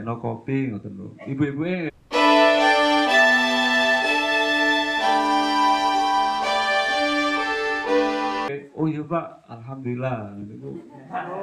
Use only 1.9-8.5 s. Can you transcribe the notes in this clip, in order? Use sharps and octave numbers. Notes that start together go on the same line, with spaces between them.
D4 A4 B4 E5
D5 G5
B3 G4 E5 A5
D4 A4 E5 A5
A3 D4 G4 G5 B5
A3 G4
D5 G5
D4 G4
A4
A3 D4 G4 B4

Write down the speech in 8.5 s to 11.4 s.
oh iya Pak, alhamdulillah. Niku